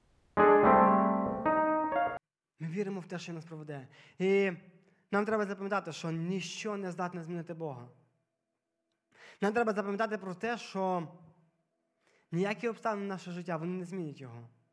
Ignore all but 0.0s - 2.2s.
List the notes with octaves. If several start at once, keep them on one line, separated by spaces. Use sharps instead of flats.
G#3 D4 G#4 A4
G3 A3 C4 G4
D#4
C#5 F5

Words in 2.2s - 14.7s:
Ми віримо в те, що нас проведе. І нам треба запам'ятати, що ніщо не здатне змінити Бога. Нам треба запам'ятати про те, що ніякі обставини нашого життя вони не змінять його.